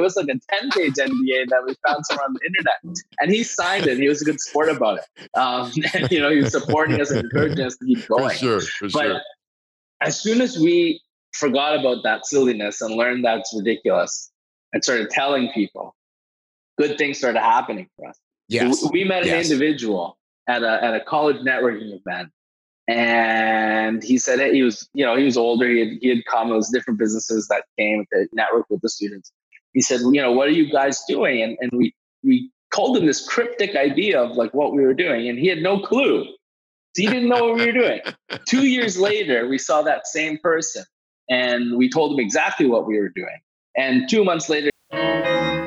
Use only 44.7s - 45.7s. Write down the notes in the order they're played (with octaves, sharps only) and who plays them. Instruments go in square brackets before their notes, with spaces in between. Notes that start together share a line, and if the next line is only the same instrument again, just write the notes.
[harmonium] D2 E3 [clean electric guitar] D#3 D#4 [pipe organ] E4 [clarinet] C#5
[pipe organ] D#2 D#6 A#6 [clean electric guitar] E3 [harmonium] C#4 [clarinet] C5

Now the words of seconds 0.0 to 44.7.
was like a 10 page NDA that we found somewhere on the internet. And he signed it. He was a good sport about it. Um, and, you know, he was supporting us and encouraging us to keep going. For sure. For but sure. as soon as we forgot about that silliness and learned that's ridiculous and started telling people, good things started happening for us. Yes. We met an yes. individual at a, at a college networking event and he said he was you know he was older he had, he had come it was different businesses that came to network with the students. He said you know what are you guys doing? And, and we we called him this cryptic idea of like what we were doing and he had no clue. He didn't know what we were doing. Two years later we saw that same person and we told him exactly what we were doing. And two months later